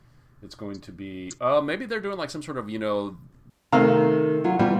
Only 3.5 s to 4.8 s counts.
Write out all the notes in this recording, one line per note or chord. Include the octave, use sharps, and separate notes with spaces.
C3 D#3 A3 F5 A#5
F#3 F4
E3 G3 B3 F4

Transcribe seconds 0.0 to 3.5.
It's going to be. Uh, maybe they're doing like some sort of you know.